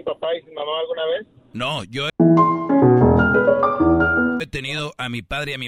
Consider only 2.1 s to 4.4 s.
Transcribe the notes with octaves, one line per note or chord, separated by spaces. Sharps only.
E3
C6
C#4
B2
E1
F6
B4
C#5
D6
E2
F6
B3